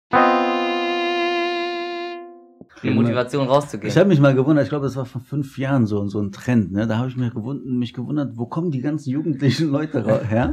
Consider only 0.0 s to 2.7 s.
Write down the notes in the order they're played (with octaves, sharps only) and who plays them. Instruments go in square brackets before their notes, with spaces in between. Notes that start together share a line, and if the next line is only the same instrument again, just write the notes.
[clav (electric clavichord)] B3 C4 D#5 [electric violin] F4